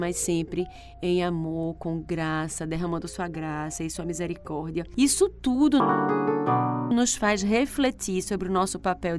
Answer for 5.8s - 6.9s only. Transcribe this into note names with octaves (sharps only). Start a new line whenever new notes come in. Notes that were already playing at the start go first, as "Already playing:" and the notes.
Already playing: D3 G3 A#3 C#4 E4
F#4
G#4
A4
B2 F#3 B3 D5